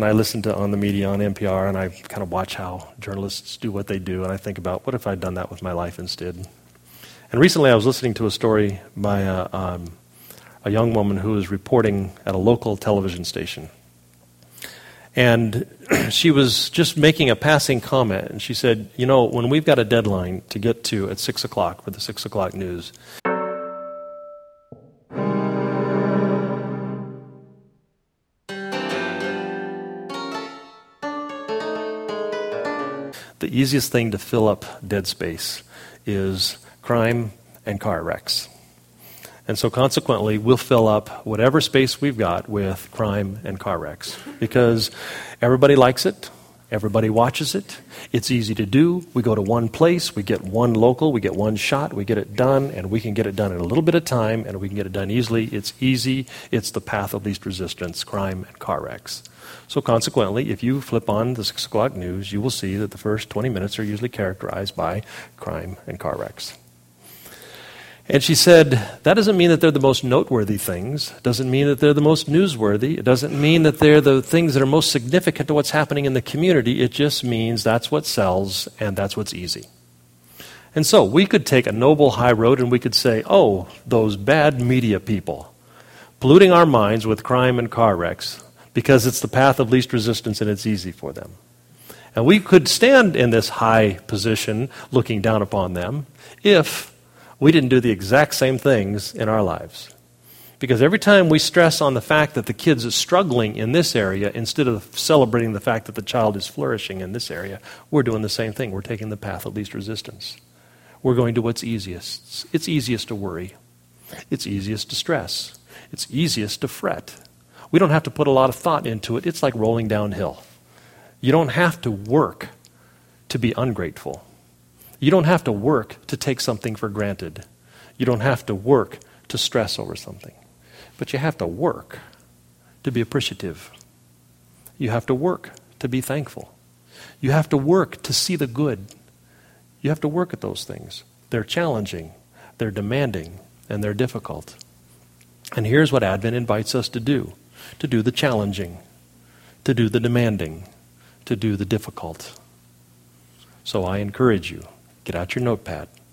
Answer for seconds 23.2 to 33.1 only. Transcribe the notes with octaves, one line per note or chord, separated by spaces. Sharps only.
F#3 C4 A4 D5 E6
C3 D#3 G3 G#3
G3
E3 A#3 C4 D4
G2 F3 F#3 B3 G4
F3 G3
C#4 A#4
A4 E5
D4
C#5
A3
D#4
A3
G#3
B4
A#2
D4
C#3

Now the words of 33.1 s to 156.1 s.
the easiest thing to fill up dead space is crime and car wrecks. And so, consequently, we'll fill up whatever space we've got with crime and car wrecks because everybody likes it, everybody watches it, it's easy to do. We go to one place, we get one local, we get one shot, we get it done, and we can get it done in a little bit of time, and we can get it done easily. It's easy, it's the path of least resistance crime and car wrecks. So, consequently, if you flip on the 6 o'clock news, you will see that the first 20 minutes are usually characterized by crime and car wrecks. And she said, that doesn't mean that they're the most noteworthy things. It doesn't mean that they're the most newsworthy. It doesn't mean that they're the things that are most significant to what's happening in the community. It just means that's what sells and that's what's easy. And so we could take a noble high road and we could say, oh, those bad media people, polluting our minds with crime and car wrecks because it's the path of least resistance and it's easy for them. And we could stand in this high position looking down upon them if we didn't do the exact same things in our lives. Because every time we stress on the fact that the kids are struggling in this area instead of celebrating the fact that the child is flourishing in this area, we're doing the same thing. We're taking the path of least resistance. We're going to what's easiest. It's easiest to worry, it's easiest to stress, it's easiest to fret. We don't have to put a lot of thought into it. It's like rolling downhill. You don't have to work to be ungrateful. You don't have to work to take something for granted. You don't have to work to stress over something. But you have to work to be appreciative. You have to work to be thankful. You have to work to see the good. You have to work at those things. They're challenging, they're demanding, and they're difficult. And here's what Advent invites us to do to do the challenging, to do the demanding, to do the difficult. So I encourage you get out your notepad,